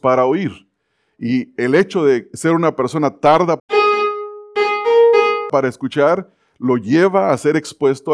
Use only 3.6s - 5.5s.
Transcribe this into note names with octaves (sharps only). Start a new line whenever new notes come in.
G#4
G#4
A#4
G#4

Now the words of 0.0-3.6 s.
para oír. Y el hecho de ser una persona tarda